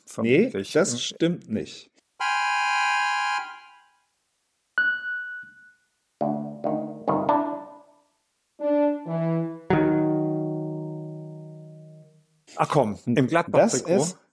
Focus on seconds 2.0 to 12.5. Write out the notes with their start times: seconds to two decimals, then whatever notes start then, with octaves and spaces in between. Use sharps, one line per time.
2.20 G5 G#5 B5 C6 F6
4.78 F#6
6.21 D2
6.64 D2 D#3
7.08 G1 C2 D#3
7.29 D4 E4
8.60 D4
9.07 E3
9.70 D#3 F#3